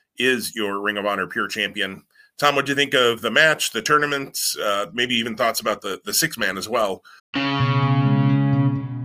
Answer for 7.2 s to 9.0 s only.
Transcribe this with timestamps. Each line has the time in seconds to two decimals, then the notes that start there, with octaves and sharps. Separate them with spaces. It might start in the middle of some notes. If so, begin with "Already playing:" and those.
7.35 C#3 C#4
7.59 B2
7.82 B2
8.05 G#3
8.29 C#4
8.52 B2
8.75 B2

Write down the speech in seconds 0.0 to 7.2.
is your Ring of Honor Pure Champion. Tom, what do you think of the match, the tournament, uh, maybe even thoughts about the the six man as well